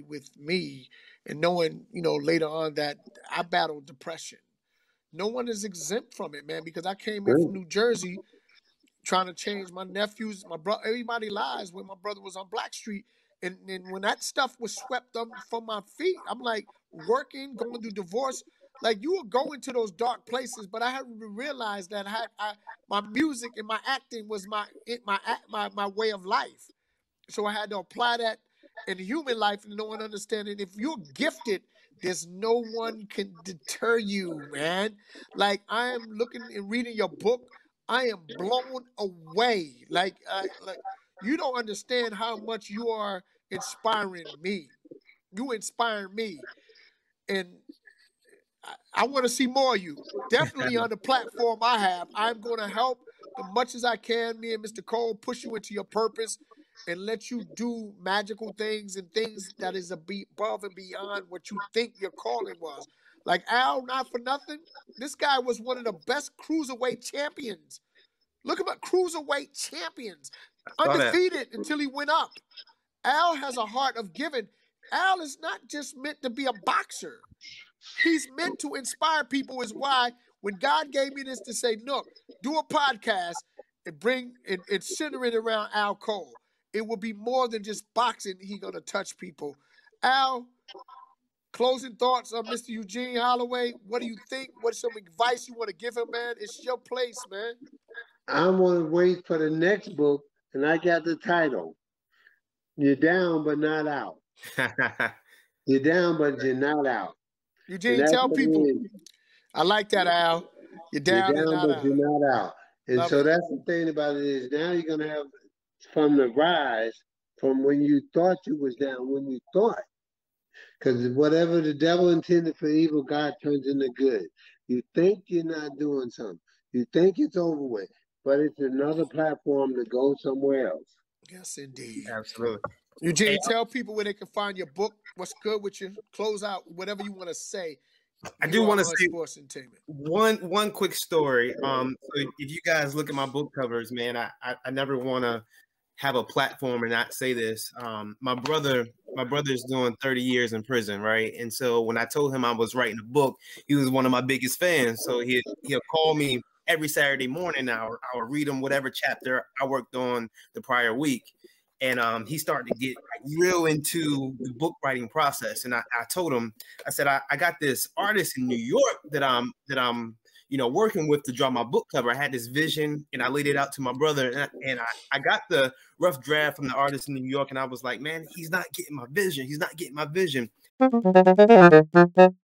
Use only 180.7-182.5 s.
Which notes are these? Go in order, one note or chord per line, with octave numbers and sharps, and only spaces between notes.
C4
A#3
F#3
F#3
F#3
G#3
A#3
F#3
F3
D#3
F3
F#3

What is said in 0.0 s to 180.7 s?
with me, and knowing, you know, later on that I battled depression. No one is exempt from it, man. Because I came in from New Jersey, trying to change my nephews, my brother, everybody lies when my brother was on Blackstreet. And, and when that stuff was swept up from my feet, I'm like working, going through divorce. Like you were going to those dark places, but I had to realize that I, I my music and my acting was my my my my way of life. So I had to apply that in human life and no one understanding if you're gifted, there's no one can deter you, man. Like I am looking and reading your book, I am blown away. Like I like you don't understand how much you are inspiring me. You inspire me. And I, I want to see more of you. Definitely on the platform I have. I'm going to help as much as I can. Me and Mr. Cole push you into your purpose and let you do magical things and things that is above and beyond what you think your calling was. Like Al, not for nothing. This guy was one of the best cruiserweight champions. Look at cruiserweight champions, that. undefeated until he went up. Al has a heart of giving. Al is not just meant to be a boxer. He's meant to inspire people. Is why when God gave me this to say, look, do a podcast and bring and, and center it around Al Cole. It will be more than just boxing. He gonna touch people. Al, closing thoughts on Mr. Eugene Holloway. What do you think? What's some advice you want to give him, man? It's your place, man. I'm gonna wait for the next book, and I got the title. You're down but not out. You're down but you're not out. Eugene, tell people. I like that, Al. You're down, you're down but out. you're not out. And Love so it. that's the thing about it is now you're gonna have from the rise from when you thought you was down, when you thought. Because whatever the devil intended for evil, God turns into good. You think you're not doing something. You think it's over with, but it's another platform to go somewhere else. Yes, indeed. Absolutely. Eugene, Hey, tell people where they can find your book. What's good with you? Close out whatever you want to say. I do want to on say sports entertainment. one one quick story. Um, so if you guys look at my book covers, man, I I, I never want to have a platform and not say this. Um, my brother, my brother's doing 30 years in prison, right? And so when I told him I was writing a book, he was one of my biggest fans. So he he'll call me every Saturday morning. I'll I'll read him whatever chapter I worked on the prior week. And um, he started to get real into the book writing process. And I, I told him, I said, I, I got this artist in New York that I'm that I'm you know working with to draw my book cover. I had this vision and I laid it out to my brother, and I, and I, I got the rough draft from the artist in New York, and I was like, man, he's not getting my vision. He's not getting my vision.